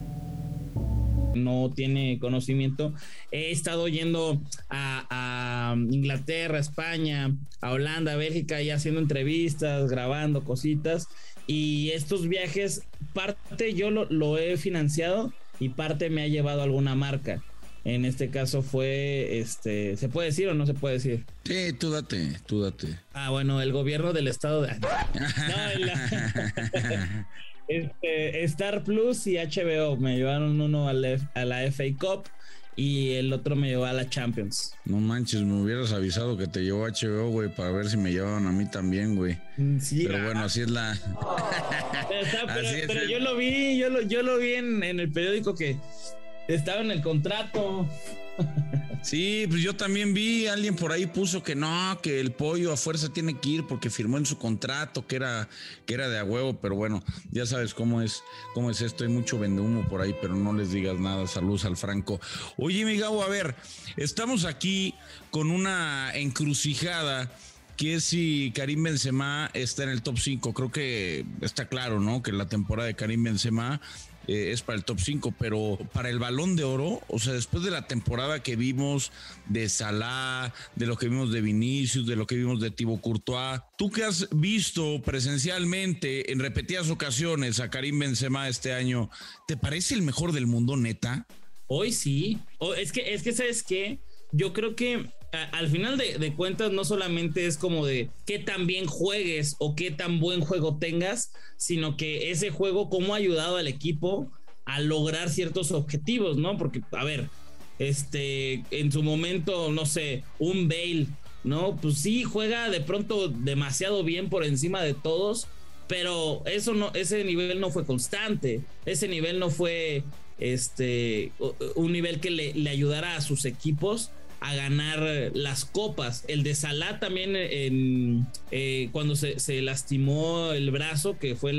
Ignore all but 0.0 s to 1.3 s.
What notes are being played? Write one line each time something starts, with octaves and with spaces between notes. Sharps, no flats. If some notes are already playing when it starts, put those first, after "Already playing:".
Already playing: E1 E2 D3 C#4
B1 A2 D4
C#4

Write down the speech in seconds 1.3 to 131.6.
no tiene conocimiento, he estado yendo a, Inglaterra, España, a Holanda, Bélgica y haciendo entrevistas, grabando cositas. Y estos viajes, parte yo lo, lo he financiado y parte me ha llevado alguna marca. En este caso fue, este, ¿se puede decir o no se puede decir? Sí, tú date, tú date. Ah, bueno, el gobierno del estado de... este, Star Plus y HBO me llevaron uno a la, FA Cup y el otro me llevó a la Champions. No manches, me hubieras avisado que te llevó HBO, güey, para ver si me llevaban a mí también, güey. Sí, pero bueno, así es la. pero, yo lo vi, yo lo, yo lo vi en el periódico que estaba en el contrato. Sí, pues yo también vi, alguien por ahí puso que no, que el pollo a fuerza tiene que ir porque firmó en su contrato que era, que era de a huevo, pero bueno, ya sabes cómo es, cómo es esto, hay mucho humo por ahí, pero no les digas nada, saludos al Franco. Oye, mi Gabo, a ver, estamos aquí con una encrucijada que si Karim Benzema está en el top 5. Creo que está claro, ¿no? Que la temporada de Karim Benzema eh, es para el top 5, pero para el balón de oro, o sea, después de la temporada que vimos de Salah, de lo que vimos de Vinicius, de lo que vimos de Thibaut Courtois, tú que has visto presencialmente en repetidas ocasiones a Karim Benzema este año, ¿te parece el mejor del mundo, neta? Hoy sí. es que, es que, ¿sabes qué? Yo creo que al final de, cuentas no solamente es como de qué tan bien juegues o qué tan buen juego tengas, sino que ese juego cómo ha ayudado al equipo a lograr ciertos objetivos, ¿no? Porque, a ver, este, en su momento, no sé, un Bale, ¿no? Pues sí, juega de pronto demasiado bien por encima de todos, pero eso no, ese nivel no fue constante, ese nivel no fue este, un nivel que le, le ayudara a sus equipos a ganar las copas. El de Salah también en, eh, cuando se, se, lastimó el brazo, que fue en